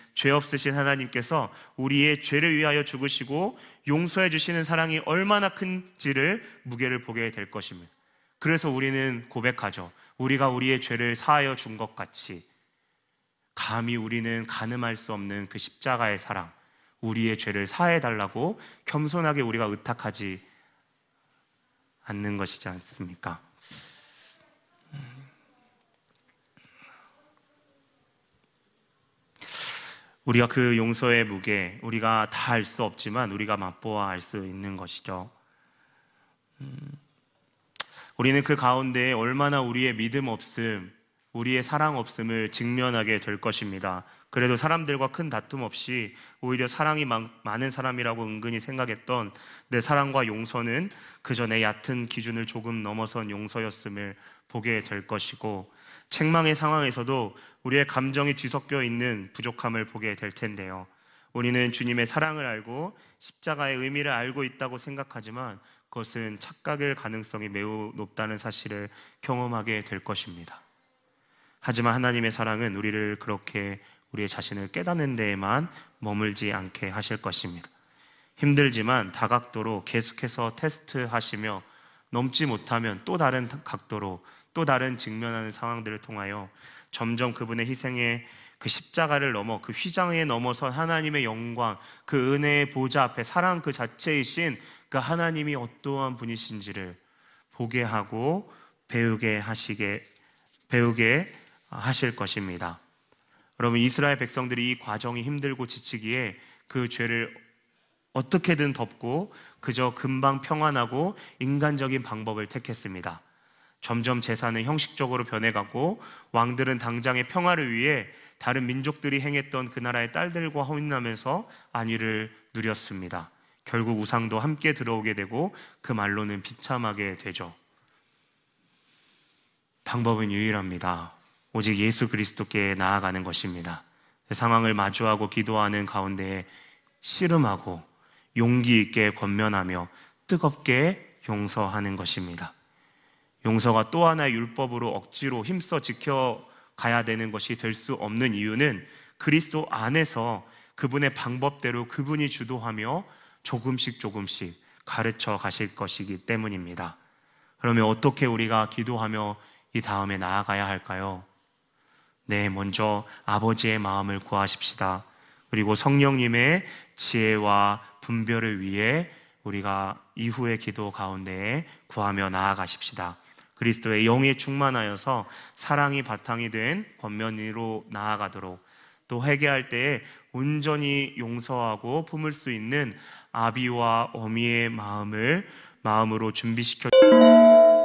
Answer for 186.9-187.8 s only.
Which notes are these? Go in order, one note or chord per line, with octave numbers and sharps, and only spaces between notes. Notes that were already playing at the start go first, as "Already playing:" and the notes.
C5
D#4
A#3
E5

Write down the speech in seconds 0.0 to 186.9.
죄 없으신 하나님께서 우리의 죄를 위하여 죽으시고 용서해 주시는 사랑이 얼마나 큰지를 무게를 보게 될 것입니다. 그래서 우리는 고백하죠. 우리가 우리의 죄를 사하여 준것 같이 감히 우리는 가늠할 수 없는 그 십자가의 사랑, 우리의 죄를 사해 달라고 겸손하게 우리가 의탁하지 않는 것이지 않습니까? 우리가 그 용서의 무게, 우리가 다알수 없지만 우리가 맛보아 알수 있는 것이죠. 음, 우리는 그 가운데 얼마나 우리의 믿음 없음, 우리의 사랑 없음을 직면하게 될 것입니다. 그래도 사람들과 큰 다툼 없이 오히려 사랑이 많은 사람이라고 은근히 생각했던 내 사랑과 용서는 그 전에 얕은 기준을 조금 넘어선 용서였음을 보게 될 것이고 책망의 상황에서도 우리의 감정이 뒤섞여 있는 부족함을 보게 될 텐데요. 우리는 주님의 사랑을 알고 십자가의 의미를 알고 있다고 생각하지만 그것은 착각일 가능성이 매우 높다는 사실을 경험하게 될 것입니다. 하지만 하나님의 사랑은 우리를 그렇게 우리의 자신을 깨닫는 데에만 머물지 않게 하실 것입니다. 힘들지만 다각도로 계속해서 테스트하시며 넘지 못하면 또 다른 각도로 또 다른 직면하는 상황들을 통하여 점점 그분의 희생의 그 십자가를 넘어 그 휘장에 넘어선 하나님의 영광, 그 은혜의 보좌 앞에 사랑 그 자체이신 그 하나님이 어떠한 분이신지를 보게 하고 배우게 하시게 배우게 하실 것입니다. 여러분 이스라엘 백성들이 이 과정이 힘들고 지치기에 그 죄를 어떻게든 덮고 그저 금방 평안하고 인간적인 방법을 택했습니다. 점점 재산은 형식적으로 변해가고 왕들은 당장의 평화를 위해 다른 민족들이 행했던 그 나라의 딸들과 혼인하면서 안위를 누렸습니다. 결국 우상도 함께 들어오게 되고 그 말로는 비참하게 되죠. 방법은 유일합니다. 오직 예수 그리스도께 나아가는 것입니다. 그 상황을 마주하고 기도하는 가운데 씨름하고 용기 있게 권면하며 뜨겁게 용서하는 것입니다. 용서가 또 하나의 율법으로 억지로 힘써 지켜가야 되는 것이 될수 없는 이유는 그리스도 안에서 그분의 방법대로 그분이 주도하며 조금씩 조금씩 가르쳐 가실 것이기 때문입니다. 그러면 어떻게 우리가 기도하며 이 다음에 나아가야 할까요? 네, 먼저 아버지의 마음을 구하십시다. 그리고 성령님의 지혜와 분별을 위해 우리가 이후의 기도 가운데 구하며 나아가십시다. 그리스도의 영에 충만하여서 사랑이 바탕이 된 권면으로 나아가도록 또 회개할 때에 온전히 용서하고 품을 수 있는 아비와 어미의 마음을 마음으로 준비시켜